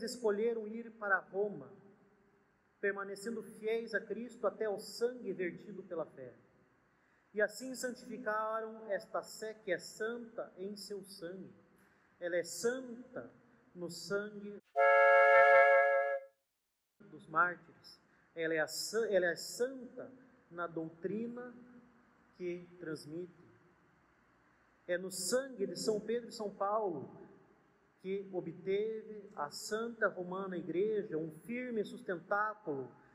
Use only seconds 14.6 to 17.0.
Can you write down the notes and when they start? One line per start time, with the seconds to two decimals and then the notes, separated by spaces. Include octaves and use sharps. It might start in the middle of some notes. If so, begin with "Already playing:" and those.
14.75 A4 C#5 F5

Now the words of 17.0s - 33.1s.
dos mártires. Ela é, a, ela é santa na doutrina que transmite. É no sangue de São Pedro e São Paulo que obteve a Santa Romana Igreja um firme sustentáculo